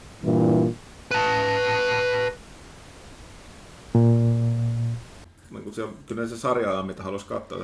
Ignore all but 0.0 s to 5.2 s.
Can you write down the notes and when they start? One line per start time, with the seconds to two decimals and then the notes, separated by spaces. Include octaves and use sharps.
0.24 G2 A#2 E3
1.11 B4 A5
3.95 A#2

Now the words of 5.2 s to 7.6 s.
niin se, kyllä se sarja on, mitä haluaisi katsoa,